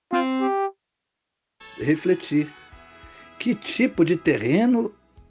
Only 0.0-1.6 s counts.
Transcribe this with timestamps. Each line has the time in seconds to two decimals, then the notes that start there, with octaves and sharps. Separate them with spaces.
0.12 C4 F4
0.41 G4